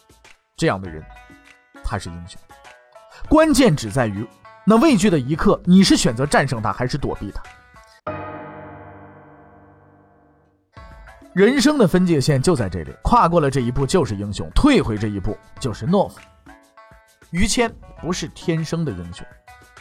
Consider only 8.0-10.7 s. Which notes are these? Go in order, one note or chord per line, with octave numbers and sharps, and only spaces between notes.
G1 D#2 D#5 D#6 D#7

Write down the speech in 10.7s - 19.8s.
人生的分界线就在这里，跨过了这一步就是英雄，退回这一步就是懦夫。于谦不是天生的英雄，